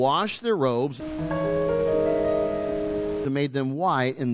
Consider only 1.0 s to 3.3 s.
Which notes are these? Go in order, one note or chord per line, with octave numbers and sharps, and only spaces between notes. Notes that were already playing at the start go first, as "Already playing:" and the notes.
Already playing: D#4
E3
C#5
G#3
G#3 A#4
D#5
D#4
E5
G#3
D#5
G#3
D#4
G#3